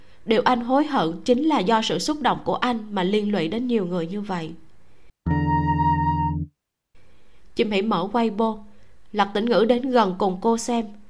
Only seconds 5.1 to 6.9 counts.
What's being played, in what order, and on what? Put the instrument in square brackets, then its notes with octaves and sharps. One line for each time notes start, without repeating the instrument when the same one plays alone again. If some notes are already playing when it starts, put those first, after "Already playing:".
[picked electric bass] E2 D3 [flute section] A#5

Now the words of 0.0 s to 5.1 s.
Điều anh hối hận chính là do sự xúc động của anh mà liên lụy đến nhiều người như vậy.